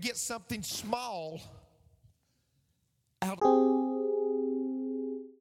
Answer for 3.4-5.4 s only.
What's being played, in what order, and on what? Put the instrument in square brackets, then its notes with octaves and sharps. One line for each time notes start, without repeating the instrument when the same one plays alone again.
[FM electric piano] C4 G4 G#4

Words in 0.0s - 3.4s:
get something small out